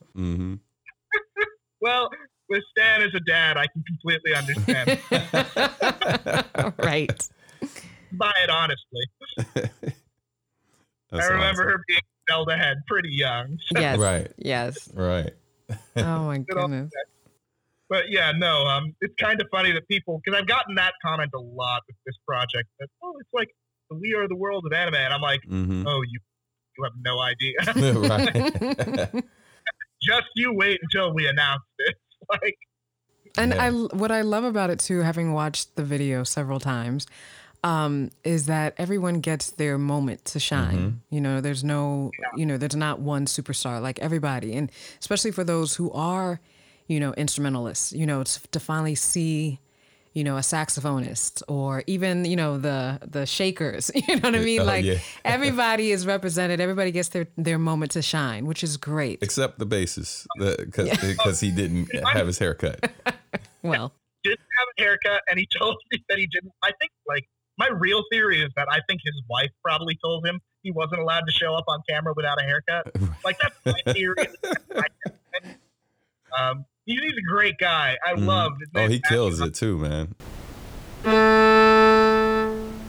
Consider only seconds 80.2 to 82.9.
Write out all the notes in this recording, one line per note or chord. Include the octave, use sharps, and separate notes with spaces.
A3 A4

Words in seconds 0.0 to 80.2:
hmm Well, with Stan as a dad, I can completely understand. right. Buy it honestly. That's I remember awesome. her being Zelda head pretty young. Yes. Right. Yes. Right. Oh my goodness. But yeah, no, um, it's kind of funny that people because I've gotten that comment a lot with this project. That oh, it's like the We Are the World of anime, and I'm like, hmm oh, you you have no idea. Just you wait until we announce this, Like, And Yeah. I, what I love about it too, having watched the video several times, um, is that everyone gets their moment to shine. Mhm. You know, there's no, you know, there's not one superstar like everybody, and especially for those who are, you know, instrumentalists. You know, to, to finally see. You know, a saxophonist, or even you know the the shakers. You know what I mean? Oh, like yeah. everybody is represented. Everybody gets their their moment to shine, which is great. Except the bassist, because he didn't have his haircut. Well, he didn't have a haircut, and he told me that he didn't. I think like my real theory is that I think his wife probably told him he wasn't allowed to show up on camera without a haircut. Like that's my theory. um, he's, he's a great guy. I Mhm. love. his Oh, he kills it too, man.